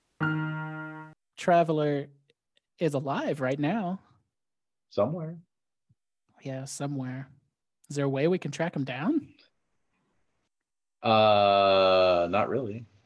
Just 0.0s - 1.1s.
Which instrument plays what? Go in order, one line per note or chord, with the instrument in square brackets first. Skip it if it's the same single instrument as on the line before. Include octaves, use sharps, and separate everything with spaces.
[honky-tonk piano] D#3 F6